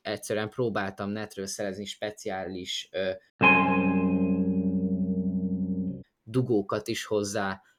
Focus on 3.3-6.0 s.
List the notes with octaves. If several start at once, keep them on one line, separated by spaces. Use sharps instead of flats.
C2 F#2 C5 G#5 C6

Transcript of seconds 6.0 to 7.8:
dugókat is hozzá,